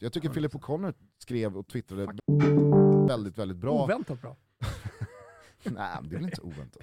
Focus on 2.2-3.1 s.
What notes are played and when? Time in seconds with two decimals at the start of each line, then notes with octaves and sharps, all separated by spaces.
2.28 D3
2.43 D3
2.57 D3
2.72 G3